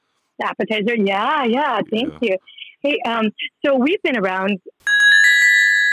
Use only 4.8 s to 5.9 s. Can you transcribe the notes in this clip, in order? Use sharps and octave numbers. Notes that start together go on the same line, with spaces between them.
G#6
G#6
A6
B6
B6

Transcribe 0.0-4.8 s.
appetizer. Yeah, yeah. Thank Yeah. you. Hey, um, so we've been around,